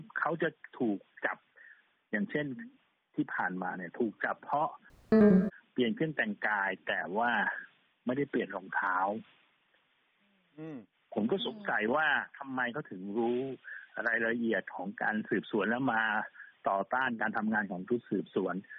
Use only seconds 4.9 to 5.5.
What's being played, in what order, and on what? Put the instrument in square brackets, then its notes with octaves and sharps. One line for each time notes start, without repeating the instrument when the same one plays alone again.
[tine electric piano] A3
G#3
F#3